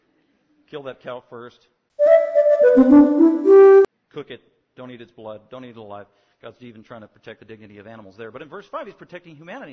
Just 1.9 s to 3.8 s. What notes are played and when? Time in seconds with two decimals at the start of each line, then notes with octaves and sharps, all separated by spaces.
1.99 D5
2.07 E5
2.35 D5
2.49 D5
2.63 B4
2.76 C4
2.90 D4
3.18 E4
3.45 G4